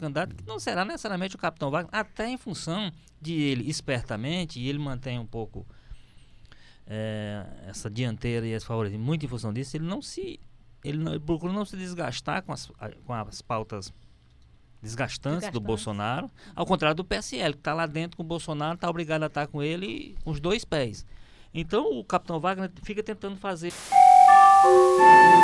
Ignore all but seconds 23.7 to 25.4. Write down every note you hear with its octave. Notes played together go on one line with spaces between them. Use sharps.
F#5 G5
G5 D6 A6
F#4 C5 C#6
A5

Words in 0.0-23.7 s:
candidato, que não será necessariamente o capitão Wagner, até em função de ele, espertamente, e ele mantém um pouco é, essa dianteira e esse favoritismo, muito em função disso, ele não se. Ele, não, ele procura não se desgastar com as, com as pautas desgastantes, do Desgastantes. Bolsonaro, ao contrário do PSL, que está lá dentro com o Bolsonaro, está obrigado a estar com ele com os dois pés. Então o Capitão Wagner fica tentando fazer